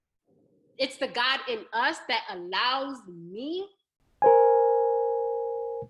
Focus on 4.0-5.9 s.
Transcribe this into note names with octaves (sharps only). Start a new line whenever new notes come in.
A#4 C5 G#5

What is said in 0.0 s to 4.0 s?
it's the God in us that allows me